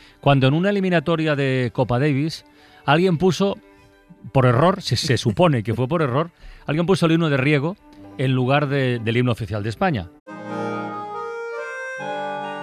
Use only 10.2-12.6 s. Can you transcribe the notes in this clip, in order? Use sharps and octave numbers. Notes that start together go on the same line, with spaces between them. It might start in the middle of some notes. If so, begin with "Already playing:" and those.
A#2 F3 G#3 D#4 C5
A#4
G#4
G#4
A#4
D5
C5
D3 G3 D4 G#5
A#5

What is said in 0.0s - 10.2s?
cuando en una eliminatoria de Copa Davis alguien puso, por error, se, se supone que fue por error, alguien puso el himno de riego en lugar de- del himno oficial de España.